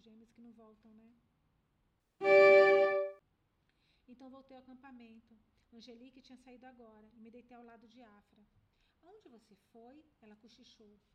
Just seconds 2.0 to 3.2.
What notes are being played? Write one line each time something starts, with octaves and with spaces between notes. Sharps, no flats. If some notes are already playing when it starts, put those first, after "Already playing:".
G4 D5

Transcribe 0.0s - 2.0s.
gêmeos que não voltam, né?